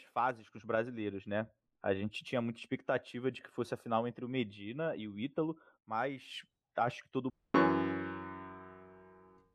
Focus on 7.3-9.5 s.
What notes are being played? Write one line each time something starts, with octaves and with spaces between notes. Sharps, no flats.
F#2 E3 C#4 C#6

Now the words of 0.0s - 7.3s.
fases com os brasileiros, né? A gente tinha muita expectativa de que fosse a final entre o Medina e o Ítalo, mas acho que todo